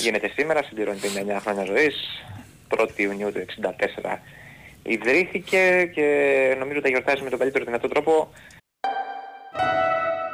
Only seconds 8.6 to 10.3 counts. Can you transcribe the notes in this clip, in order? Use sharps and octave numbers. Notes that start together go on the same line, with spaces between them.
G5
D#5 E5 F#5